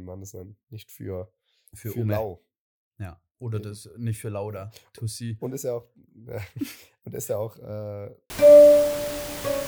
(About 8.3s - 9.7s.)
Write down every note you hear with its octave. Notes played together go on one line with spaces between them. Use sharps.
D4
C#4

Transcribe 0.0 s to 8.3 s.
Die machen das dann nicht für, für, für, lau. Ja, oder das nicht für Lauda. Tussi. Und ist ja auch, und ist ja auch äh,